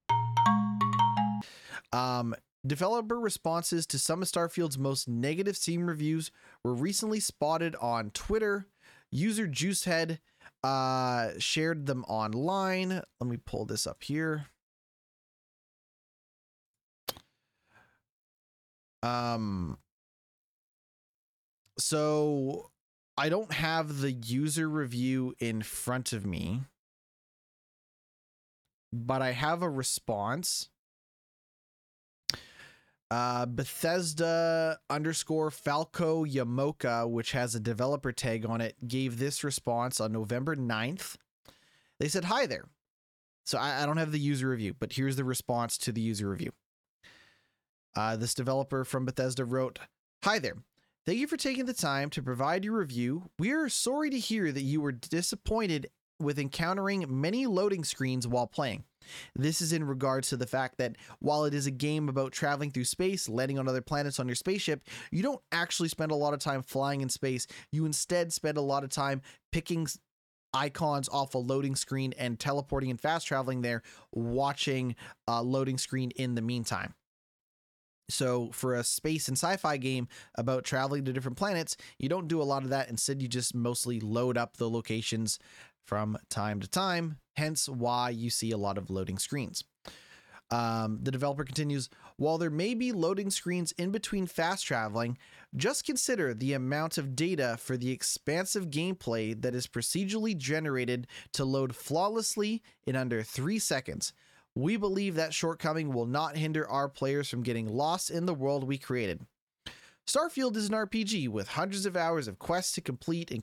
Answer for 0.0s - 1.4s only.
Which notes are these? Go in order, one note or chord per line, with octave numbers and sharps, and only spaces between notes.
A#2 A#5
A#5
G#3 C#6
A#2 C#6
C#6
A#5
G#3 G#5